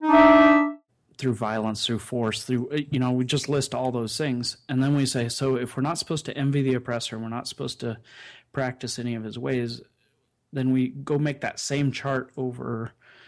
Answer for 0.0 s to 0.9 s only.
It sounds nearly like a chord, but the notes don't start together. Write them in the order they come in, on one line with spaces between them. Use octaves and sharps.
D#4 D4 E5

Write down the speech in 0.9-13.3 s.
through violence, through force, through you know, we just list all those things, and then we say, so if we're not supposed to envy the oppressor, we're not supposed to practice any of his ways, then we go make that same chart over